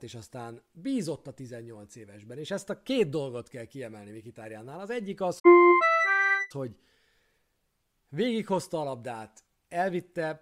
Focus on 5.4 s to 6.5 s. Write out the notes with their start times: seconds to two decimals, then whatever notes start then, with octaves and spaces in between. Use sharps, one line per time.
5.45 F4 C6
5.81 E5 B6
6.07 G4